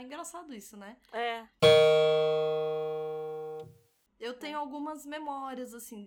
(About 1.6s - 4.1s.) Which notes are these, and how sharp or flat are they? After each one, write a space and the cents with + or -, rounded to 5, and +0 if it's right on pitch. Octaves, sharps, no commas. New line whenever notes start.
D#3 +0 C#6 +0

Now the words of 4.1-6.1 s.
Eu tenho algumas memórias, assim.